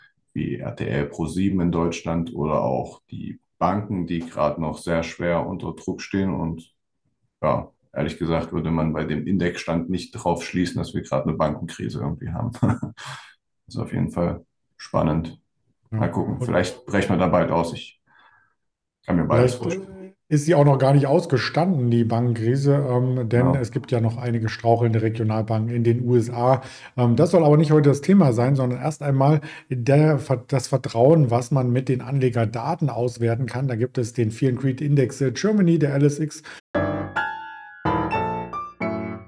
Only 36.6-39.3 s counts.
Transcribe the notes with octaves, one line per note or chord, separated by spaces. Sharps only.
G1 D#3 D4 E5 G#6
G#5 A5 F6 F#6 G#6
D#1 D#3 E3 F5 A5 B5
A#1 A4 A5 E7
D6
F#2 A2 E5 C#7